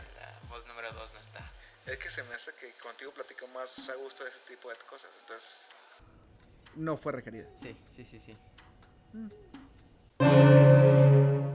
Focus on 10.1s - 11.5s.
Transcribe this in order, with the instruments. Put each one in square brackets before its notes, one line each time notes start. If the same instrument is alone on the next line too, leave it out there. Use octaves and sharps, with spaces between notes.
[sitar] E2 D4 C5 [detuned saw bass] C#3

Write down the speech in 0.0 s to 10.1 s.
la voz número 2 no está. Es que se me hace que contigo platico más a gusto de ese tipo de cosas. Entonces, No fue requerida. Sí, sí, sí, sí.